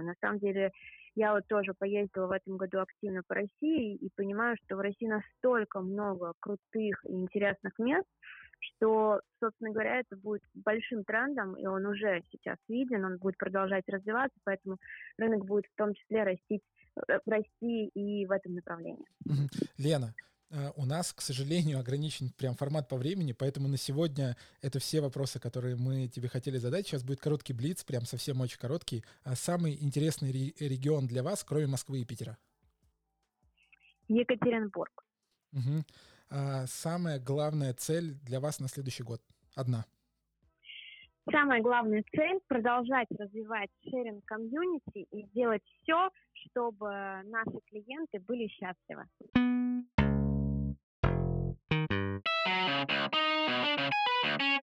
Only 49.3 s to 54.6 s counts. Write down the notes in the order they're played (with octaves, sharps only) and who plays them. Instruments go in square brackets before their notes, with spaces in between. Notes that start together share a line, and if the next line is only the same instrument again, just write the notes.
[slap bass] B3
C#2
F1
D#3
G2
[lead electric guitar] E5
F#3
C#3
C#2
D#4
B2
D4
C#3
G#5
B4
D2
C#4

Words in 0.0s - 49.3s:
И на самом деле я вот тоже поездила в этом году активно по России и понимаю, что в России настолько много крутых и интересных мест, что, собственно говоря, это будет большим трендом, и он уже сейчас виден, он будет продолжать развиваться, поэтому рынок будет в том числе расти Э, расти и в этом направлении. Лена, э, у нас, к сожалению, ограничен прям формат по времени, поэтому на сегодня это все вопросы, которые мы тебе хотели задать. Сейчас будет короткий блиц, прям совсем очень короткий. А самый интересный регион для вас, кроме Москвы и Питера? Екатеринбург. Угу. А самая главная цель для вас на следующий год? Одна. Самая главная цель– продолжать развивать шеринг комьюнити и сделать все, чтобы наши клиенты были счастливы.